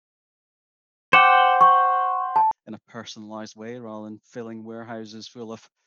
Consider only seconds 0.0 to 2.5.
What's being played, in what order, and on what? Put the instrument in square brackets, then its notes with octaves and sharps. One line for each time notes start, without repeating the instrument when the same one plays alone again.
[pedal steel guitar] C5 F#5 G5 [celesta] D6 C#7 E7
[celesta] C#6
A5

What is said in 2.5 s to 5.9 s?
in a personalized way rather than filling warehouses full of